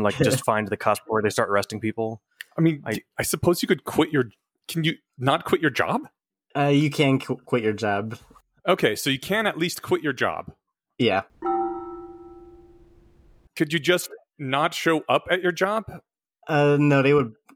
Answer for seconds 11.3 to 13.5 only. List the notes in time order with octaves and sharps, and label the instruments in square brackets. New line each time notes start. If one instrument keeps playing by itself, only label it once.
[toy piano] E4 F4 G5 E6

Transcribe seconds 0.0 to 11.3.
Like just find the cusp where they start arresting people. I mean, I- I, I suppose you could quit your. Can you not quit your job? uh, you can qu- quit your job. Okay, so you can at least quit your job. Yeah.